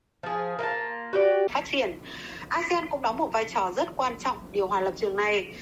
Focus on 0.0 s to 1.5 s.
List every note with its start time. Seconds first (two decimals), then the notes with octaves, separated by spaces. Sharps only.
0.23 F3 G#4
0.59 A#3 F4 F#4 A5
1.13 F#4 G4 D5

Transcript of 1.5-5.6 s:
phát triển. ASEAN cũng đóng một vai trò rất quan trọng điều hòa lập trường này,